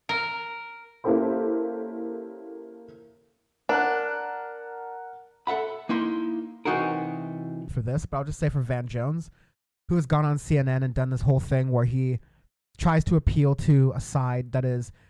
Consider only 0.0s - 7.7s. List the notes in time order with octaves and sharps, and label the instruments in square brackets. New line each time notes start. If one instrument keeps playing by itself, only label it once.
[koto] A#4
[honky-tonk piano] A#3 C#4 E4 G4 A4 C5
[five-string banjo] D4 [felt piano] A#4 F#5 F#6
[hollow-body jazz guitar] A4 E5 F#5 B5
A#3 D#4 E4 C6
C3 E3 D#4 F#4 G#4 A#4